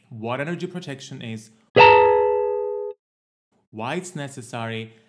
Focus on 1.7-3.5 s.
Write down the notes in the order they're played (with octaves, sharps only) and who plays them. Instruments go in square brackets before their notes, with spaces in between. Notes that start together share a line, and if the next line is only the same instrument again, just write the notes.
[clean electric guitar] G#4 B4 C#5 F5 A5 A#5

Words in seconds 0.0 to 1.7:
what energy protection is,